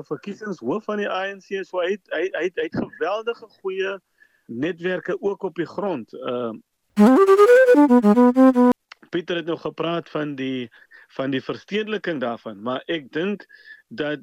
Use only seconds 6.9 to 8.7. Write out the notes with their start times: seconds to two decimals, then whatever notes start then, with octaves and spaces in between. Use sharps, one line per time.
6.97 G#3
7.07 C4
7.17 G4
7.27 G4
7.37 G#4
7.47 B4
7.57 C5
7.66 B4
7.76 D4
7.89 B3
8.03 G#3
8.15 B3
8.35 C4
8.55 B3